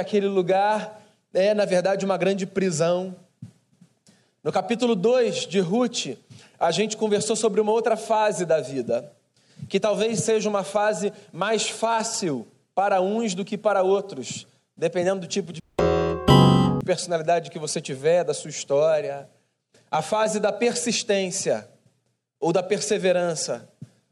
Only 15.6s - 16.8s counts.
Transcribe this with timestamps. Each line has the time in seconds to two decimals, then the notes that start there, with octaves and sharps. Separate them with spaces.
15.79 E2 F#4 C5
16.28 C#2 F#2 C#3 B3 C4 G#4 B5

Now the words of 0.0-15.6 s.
aquele lugar é, na verdade, uma grande prisão. No capítulo 2 de Ruth, a gente conversou sobre uma outra fase da vida, que talvez seja uma fase mais fácil para uns do que para outros, dependendo do tipo de